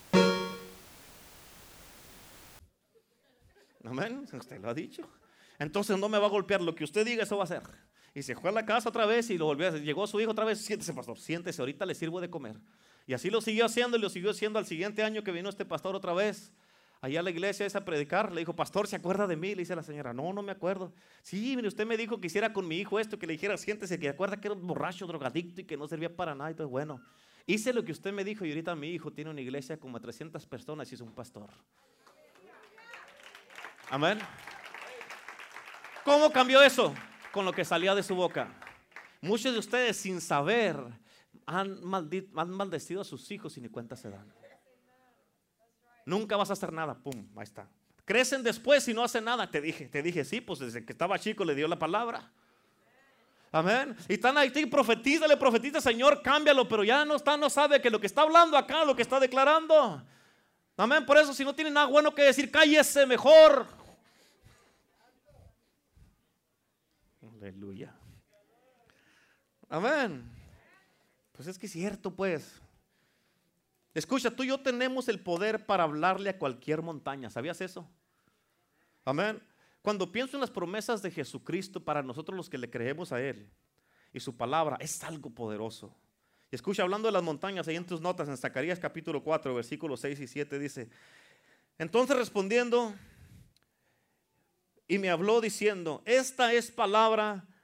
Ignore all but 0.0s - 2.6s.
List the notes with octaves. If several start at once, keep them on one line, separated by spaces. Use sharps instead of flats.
F#3 F#4 A#4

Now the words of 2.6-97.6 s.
Amén, usted lo ha dicho. Entonces no me va a golpear, lo que usted diga, eso va a ser. Y se fue a la casa otra vez y lo volvió a. Llegó su hijo otra vez, siéntese pastor, siéntese, ahorita le sirvo de comer. Y así lo siguió haciendo y lo siguió haciendo al siguiente año que vino este pastor otra vez. Allá a la iglesia esa a predicar, le dijo, pastor, ¿se acuerda de mí? Le dice la señora, no, no me acuerdo. Sí, mire, usted me dijo que hiciera con mi hijo esto, que le dijera, siéntese, que acuerda que era un borracho, drogadicto y que no servía para nada. Y todo, bueno, hice lo que usted me dijo y ahorita mi hijo tiene una iglesia como 300 personas y es un pastor. Amén. ¿Cómo cambió eso? Con lo que salía de su boca. Muchos de ustedes sin saber han, han maldecido a sus hijos y ni cuenta se dan. Nunca vas a hacer nada. Pum, ahí está. Crecen después y no hacen nada. Te dije, te dije, sí, pues desde que estaba chico le dio la palabra. Amén. Y están ahí, profetiza, le profetiza, Señor, cámbialo, pero ya no está, no sabe que lo que está hablando acá, lo que está declarando. Amén. Por eso, si no tiene nada bueno que decir, cállese mejor. Aleluya. Amén. Pues es que es cierto, pues. Escucha, tú y yo tenemos el poder para hablarle a cualquier montaña. ¿Sabías eso? Amén. Cuando pienso en las promesas de Jesucristo para nosotros los que le creemos a Él y su palabra, es algo poderoso. escucha, hablando de las montañas, ahí en tus notas, en Zacarías capítulo 4, versículos 6 y 7, dice, entonces respondiendo, y me habló diciendo, esta es palabra